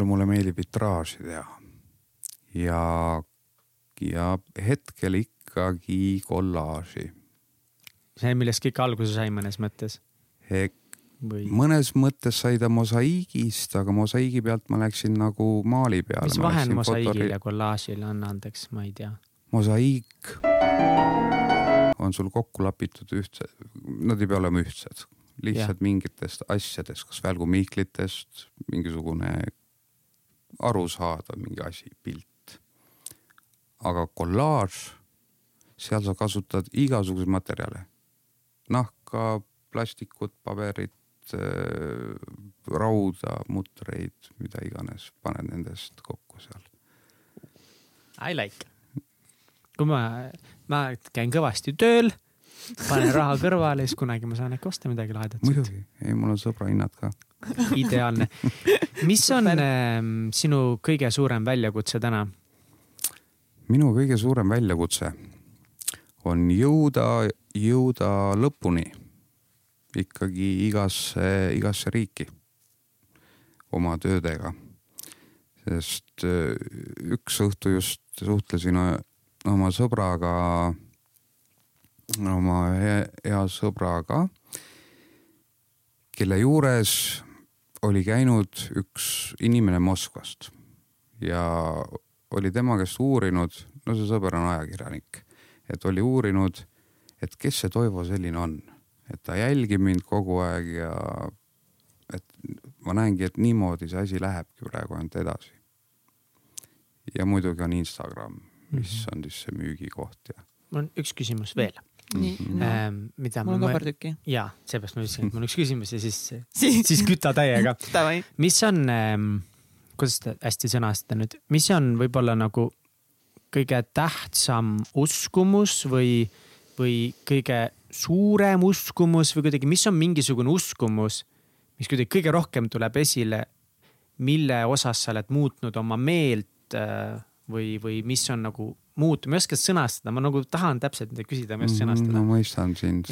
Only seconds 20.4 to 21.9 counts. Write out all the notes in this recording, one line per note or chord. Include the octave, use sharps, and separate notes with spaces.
D4 E5
F#2 F#5
E3 G5
B1 A#5
A#3
A#3 F#5
F#1 F#5
C#3 E5